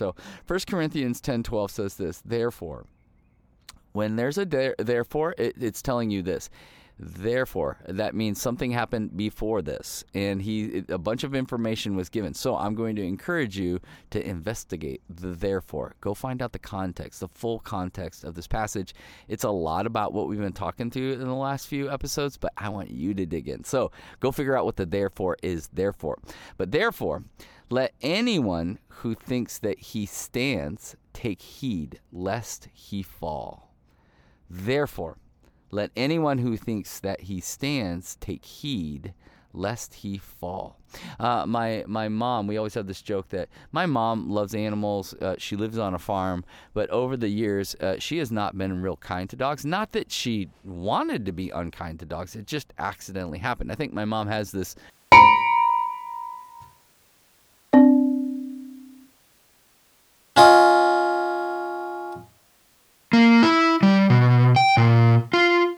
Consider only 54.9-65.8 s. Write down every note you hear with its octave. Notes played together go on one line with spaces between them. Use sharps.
A#5 B5 C#7 D7
C4 D4 D5
C#4 F4 D#5
A#3
E4
G3
B2
G5
A#2
F4